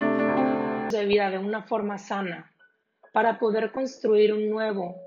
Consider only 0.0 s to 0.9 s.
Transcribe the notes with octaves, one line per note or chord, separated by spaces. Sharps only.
C3 A3 D4
A3 D4
D2
C4
C3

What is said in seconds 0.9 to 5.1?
de vida de una forma sana para poder construir un nuevo